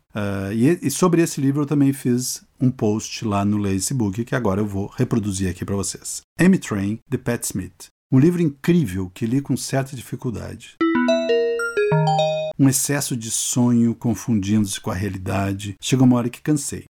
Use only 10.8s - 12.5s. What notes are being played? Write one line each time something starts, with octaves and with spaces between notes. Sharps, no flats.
E4
B3
E5
A#4
F6
G#4
D#3
G5
D#5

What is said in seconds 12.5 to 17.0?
Um excesso de sonho confundindo-se com a realidade. Chegou uma hora que cansei.